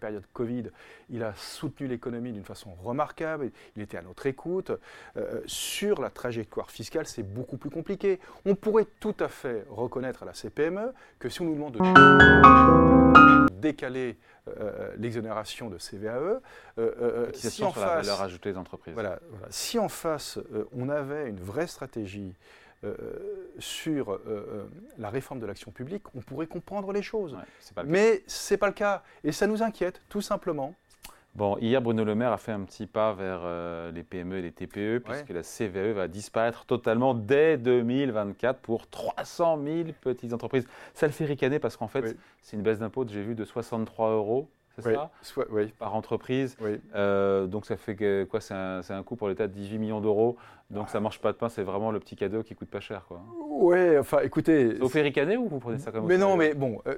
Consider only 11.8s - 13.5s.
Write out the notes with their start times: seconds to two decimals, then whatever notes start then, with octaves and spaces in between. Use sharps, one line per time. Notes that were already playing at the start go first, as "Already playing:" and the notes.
Already playing: F#3
11.95 C#3 E6 F#6
12.19 D#2 F#6 G#6
12.43 C4 C#6 D#6
12.68 E3
12.91 C4
13.15 D3 D#6 F6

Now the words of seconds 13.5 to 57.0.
décaler euh, l'exonération de CVAE, euh, si en face, la valeur ajoutée des entreprises. voilà, si en face on avait une vraie stratégie euh, sur euh, euh, la réforme de l'action publique, on pourrait comprendre les choses. Mais ce n'est pas le cas. Et ça nous inquiète, tout simplement. Bon, hier, Bruno Le Maire a fait un petit pas vers euh, les PME et les TPE, puisque la CVE va disparaître totalement dès 2024 pour 300 000 petites entreprises. Ça le fait ricaner parce qu'en fait, c'est une baisse d'impôt, j'ai vu, de 63 euros c'est ça oui. Par entreprise. Euh, donc ça fait quoi C'est un, coût pour l'État de 18 millions d'euros. Donc ça marche pas de pain, c'est vraiment le petit cadeau qui coûte pas cher. Quoi. Ouais, enfin écoutez. vous fait ricaner ou vous prenez ça comme Mais non, mais bon,